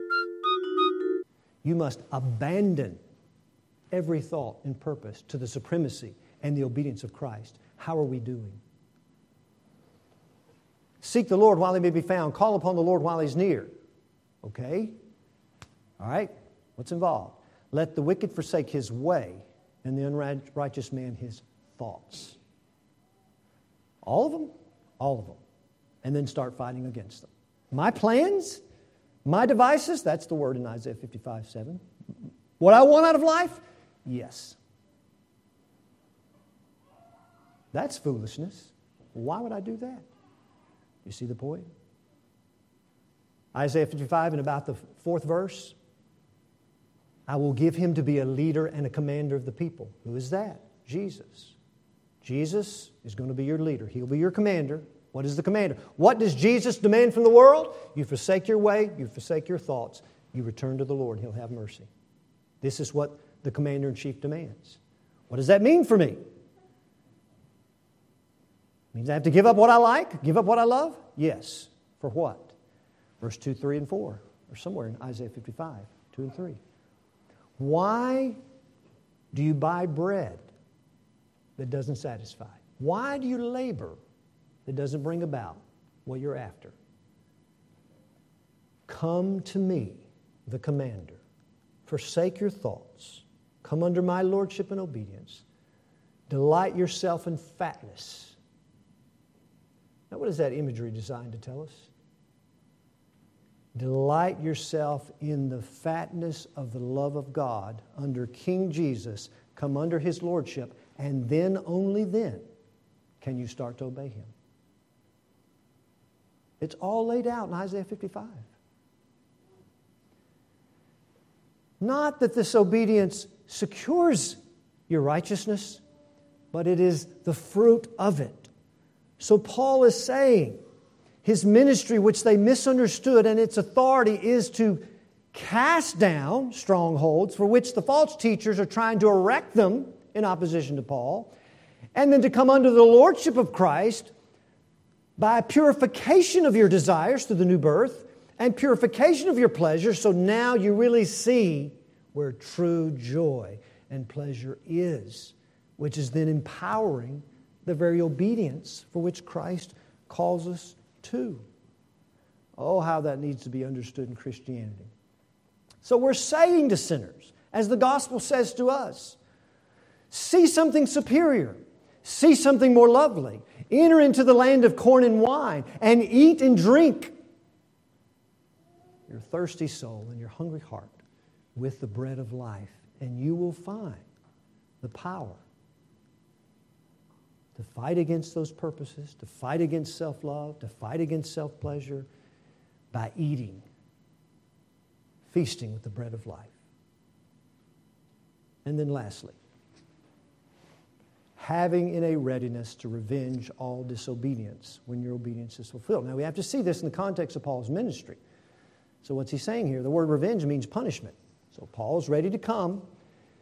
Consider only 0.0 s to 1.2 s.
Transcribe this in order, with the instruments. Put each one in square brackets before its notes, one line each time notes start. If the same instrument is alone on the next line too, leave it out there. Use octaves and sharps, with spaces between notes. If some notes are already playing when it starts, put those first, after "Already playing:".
Already playing: [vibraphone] F4 A4
[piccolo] F6
[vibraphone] F#4 [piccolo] D#6
[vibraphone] F4
D#4 F#4
[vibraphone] F4 [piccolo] D#6
[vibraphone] F4 A4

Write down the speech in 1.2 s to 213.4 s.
You must abandon every thought and purpose to the supremacy and the obedience of Christ. How are we doing? Seek the Lord while he may be found. Call upon the Lord while he's near. Okay? All right? What's involved? Let the wicked forsake his way, and the unrighteous man his thoughts. All of them? All of them. And then start fighting against them. My plans? My devices? That's the word in Isaiah 55 7. What I want out of life? Yes. That's foolishness. Why would I do that? You see the point? Isaiah 55 and about the fourth verse. I will give him to be a leader and a commander of the people. Who is that? Jesus. Jesus is going to be your leader. He'll be your commander. What is the commander? What does Jesus demand from the world? You forsake your way, you forsake your thoughts, you return to the Lord, He'll have mercy. This is what the commander in chief demands. What does that mean for me? Means I have to give up what I like, give up what I love? Yes. For what? Verse 2, 3, and 4, or somewhere in Isaiah 55, 2 and 3. Why do you buy bread that doesn't satisfy? Why do you labor that doesn't bring about what you're after? Come to me, the commander. Forsake your thoughts. Come under my lordship and obedience. Delight yourself in fatness. Now, what is that imagery designed to tell us? Delight yourself in the fatness of the love of God under King Jesus. Come under his lordship, and then, only then, can you start to obey him. It's all laid out in Isaiah 55. Not that this obedience secures your righteousness, but it is the fruit of it. So Paul is saying his ministry, which they misunderstood, and its authority is to cast down strongholds for which the false teachers are trying to erect them in opposition to Paul, and then to come under the lordship of Christ by purification of your desires through the new birth and purification of your pleasures, so now you really see where true joy and pleasure is, which is then empowering the very obedience for which Christ calls us to. Oh, how that needs to be understood in Christianity. So we're saying to sinners, as the gospel says to us, see something superior, see something more lovely, enter into the land of corn and wine, and eat and drink your thirsty soul and your hungry heart with the bread of life, and you will find the power to fight against those purposes, to fight against self love, to fight against self pleasure by eating, feasting with the bread of life. And then, lastly, having in a readiness to revenge all disobedience when your obedience is fulfilled. Now, we have to see this in the context of Paul's ministry. So, what's he saying here? The word revenge means punishment. So Paul's ready to come